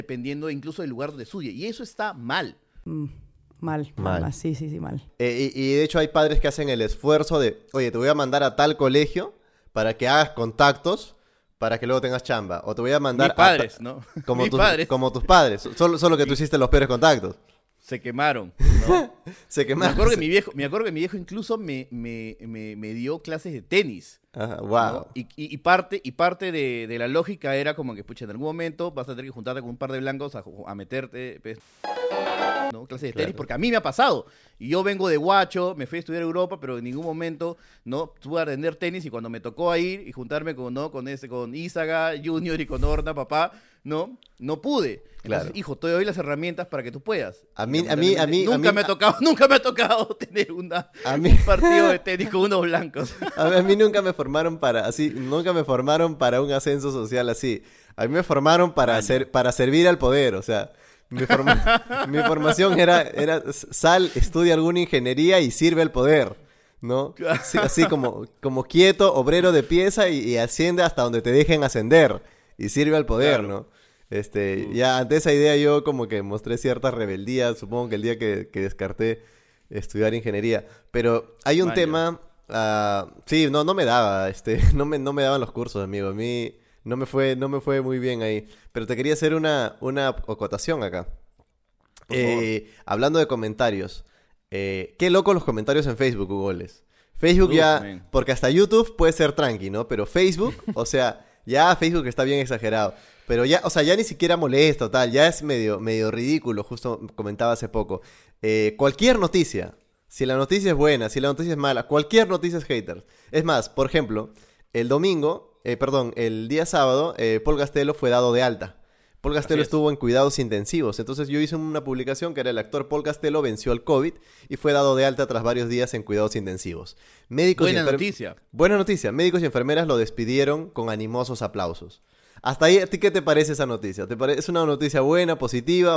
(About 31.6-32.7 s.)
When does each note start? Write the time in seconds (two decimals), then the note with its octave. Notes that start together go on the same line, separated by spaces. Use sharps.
31.84 G#5
31.96 B4
32.11 G3 C#4 A5
32.26 E4 F#4 G4 A#4
32.38 D4 E4 A4 G5
32.55 C#4